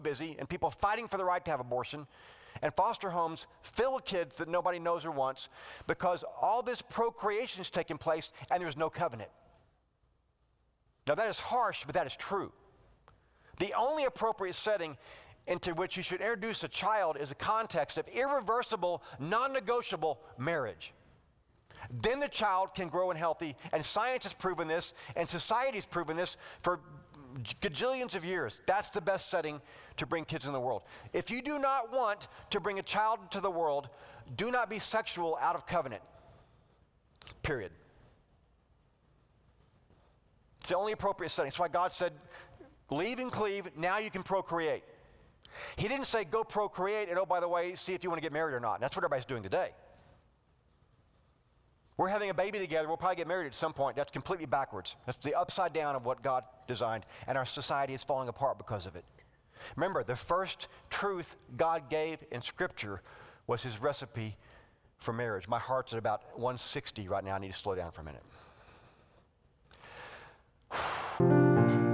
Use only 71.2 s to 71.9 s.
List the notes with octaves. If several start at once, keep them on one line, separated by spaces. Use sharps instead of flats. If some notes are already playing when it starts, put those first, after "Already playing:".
Already playing: C3 F3
D4
A#2